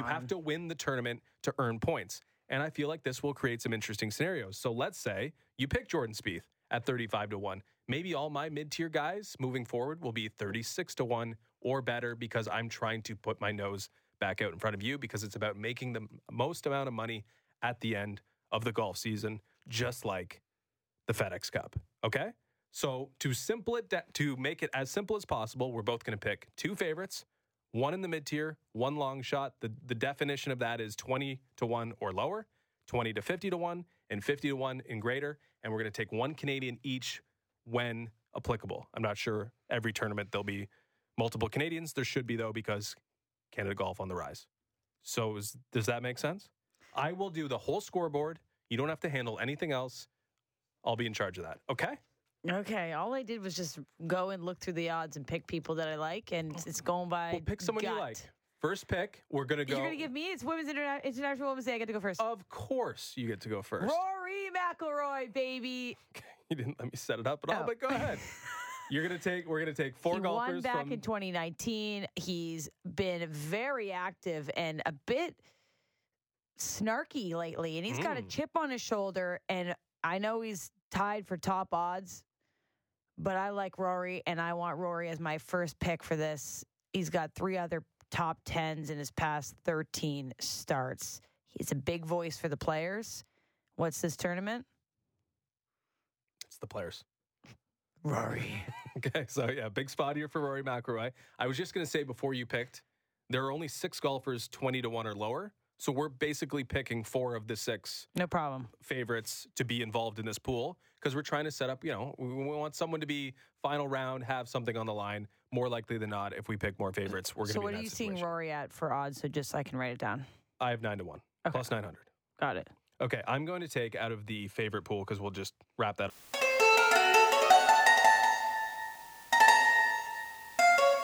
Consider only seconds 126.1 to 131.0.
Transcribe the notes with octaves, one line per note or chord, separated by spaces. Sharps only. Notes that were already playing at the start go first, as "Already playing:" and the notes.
C#5
C5
A4
A#4
F4
F#4
A4
C#5
D#5
F#5
A5
A#5
A#5
A5
A#5
A#5
A5
A#5
F5
C#5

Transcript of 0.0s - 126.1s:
You have to win the tournament to earn points. And I feel like this will create some interesting scenarios. So let's say you pick Jordan Spieth at 35 to 1. Maybe all my mid-tier guys moving forward will be 36 to 1 or better because I'm trying to put my nose back out in front of you because it's about making the most amount of money at the end of the golf season, just like the FedEx Cup. Okay? So to simple it da- to make it as simple as possible, we're both going to pick two favorites, one in the mid tier, one long shot. The the definition of that is 20 to 1 or lower, 20 to 50 to 1, and 50 to 1 and greater, and we're going to take one Canadian each when applicable. I'm not sure every tournament there'll be multiple Canadians. There should be though because Canada Golf on the rise. So is, does that make sense? I will do the whole scoreboard. You don't have to handle anything else. I'll be in charge of that. Okay? Okay, all I did was just go and look through the odds and pick people that I like, and it's going by. Well, pick someone you like. First pick, we're going to go. You're gonna give me it's Women's Interna- International Women's Day. I get to go first. of course, you get to go first. Rory McIlroy, baby. You didn't let me set it up at all, Oh. but go ahead. You're going to take, we're to take four he golfers won back from. in 2019. He's been very active and a bit snarky lately, and he's got Mm. a chip on his shoulder. And I know he's tied for top odds, but I like Rory, and I want Rory as my first pick for this. He's got three other top tens in his past 13 starts. He's a big voice for the players. What's this tournament? it's the players. Rory. Okay, so yeah, big spot here for Rory McIlroy. I was just going to say before you picked, there are only six golfers 20 to 1 or lower. So we're basically picking four of the six No problem. favorites to be involved in this pool because we're trying to set up, you know, we we want someone to be final round, have something on the line. More likely than not, if we pick more favorites, we're going to So, be what in are that you seeing. Rory at for odds? So, just so I can write it down. I have nine to one, plus 900. Got it. Okay, I'm going to take out of the favorite pool because we'll just wrap that